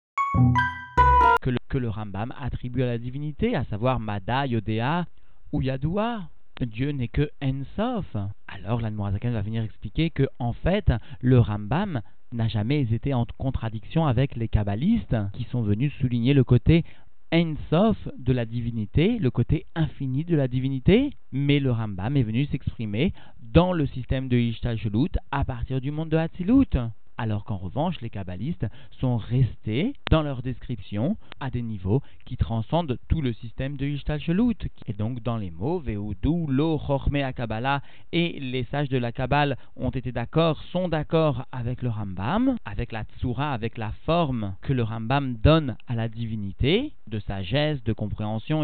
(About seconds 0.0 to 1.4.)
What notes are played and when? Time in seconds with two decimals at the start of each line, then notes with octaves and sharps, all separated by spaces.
0.18 C#6
0.34 F2 B2
0.55 B5 G6
0.97 C2 B4
1.21 A#4 F5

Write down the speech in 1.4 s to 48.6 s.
que le, que le Rambam attribue à la divinité, à savoir Mada, Yodea ou Yadoua. Dieu n'est que Ensof. Alors l'Anmorazakan va venir expliquer que en fait le Rambam n'a jamais été en contradiction avec les kabbalistes qui sont venus souligner le côté Sof de la divinité, le côté infini de la divinité, mais le Rambam est venu s'exprimer dans le système de Ishtal à partir du monde de Hatzilut alors qu'en revanche les kabbalistes sont restés dans leur description à des niveaux qui transcendent tout le système de Ishtal Et donc dans les mots Veoudou, Lo, Chorme Kabbalah et les sages de la Kabbale ont été d'accord, sont d'accord avec le Rambam, avec la Tsura, avec la forme que le Rambam donne à la divinité, de sagesse, de compréhension,